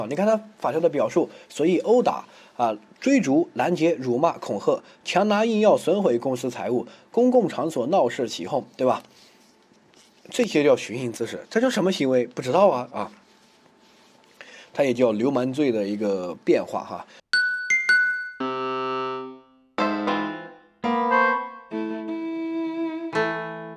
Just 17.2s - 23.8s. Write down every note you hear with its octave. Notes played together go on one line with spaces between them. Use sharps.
F#6
C7
F#6
C3
G#2 A4 C5 E5
E3 C4 F4
A#3 B3
C5 A5 B5 C#6
A3 E4
E4
E3 A3